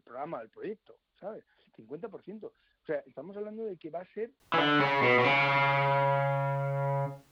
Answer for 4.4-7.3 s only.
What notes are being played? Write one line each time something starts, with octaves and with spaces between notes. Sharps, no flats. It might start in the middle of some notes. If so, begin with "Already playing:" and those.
E3
D3
C#3
B2
B2
C#3